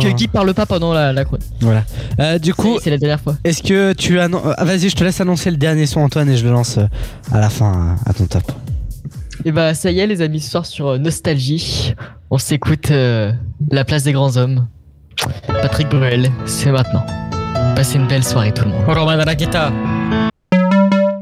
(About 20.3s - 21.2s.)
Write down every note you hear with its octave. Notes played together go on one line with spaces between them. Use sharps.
F#3
G3
G3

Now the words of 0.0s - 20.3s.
Que Guy parle pas pendant la, la chronique. Voilà. Euh, du coup, C'est- la dernière fois. est-ce que tu annonces. ah, Vas-y, je te laisse annoncer le dernier son, Antoine, et je le lance euh, à la fin, euh, à ton top. Et bah ça y est les amis, ce soir sur euh, Nostalgie, on s'écoute euh, La place des grands hommes. Patrick Bruel, c'est maintenant. Passez une belle soirée tout le monde. Roman à la guitare.